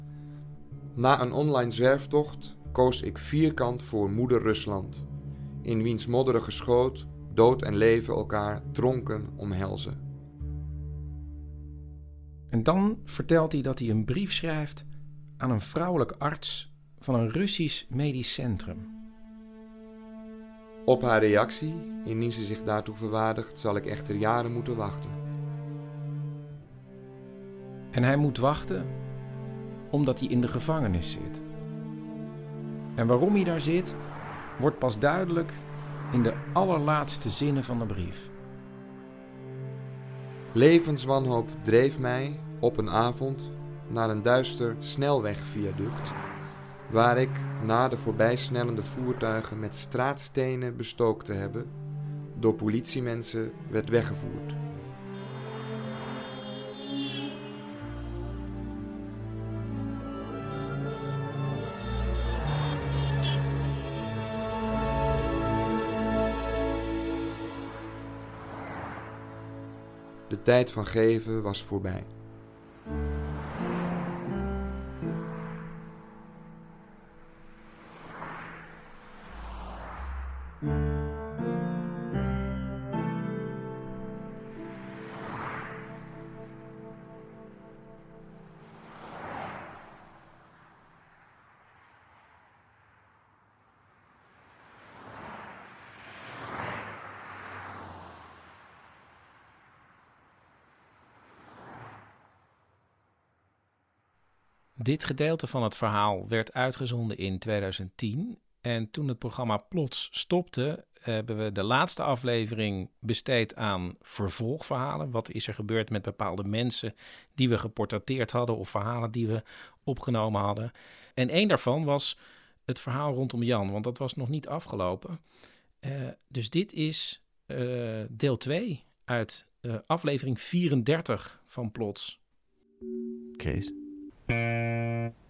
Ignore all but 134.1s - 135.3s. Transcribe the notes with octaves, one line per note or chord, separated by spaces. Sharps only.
A#2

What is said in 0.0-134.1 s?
Na een online zwerftocht koos ik vierkant voor moeder Rusland, in wiens modderige schoot dood en leven elkaar dronken omhelzen. En dan vertelt hij dat hij een brief schrijft aan een vrouwelijk arts van een Russisch medisch centrum. Op haar reactie, indien ze zich daartoe verwaardigt, zal ik echter jaren moeten wachten. En hij moet wachten omdat hij in de gevangenis zit. En waarom hij daar zit, wordt pas duidelijk in de allerlaatste zinnen van de brief. Levenswanhoop dreef mij op een avond naar een duister snelwegviaduct, waar ik, na de voorbijsnellende voertuigen met straatstenen bestookt te hebben, door politiemensen werd weggevoerd. Tijd van geven was voorbij. Dit gedeelte van het verhaal werd uitgezonden in 2010. En toen het programma plots stopte, hebben we de laatste aflevering besteed aan vervolgverhalen. Wat is er gebeurd met bepaalde mensen die we geportretteerd hadden of verhalen die we opgenomen hadden. En één daarvan was het verhaal rondom Jan, want dat was nog niet afgelopen. Uh, dus dit is uh, deel 2 uit uh, aflevering 34 van Plots. Kees?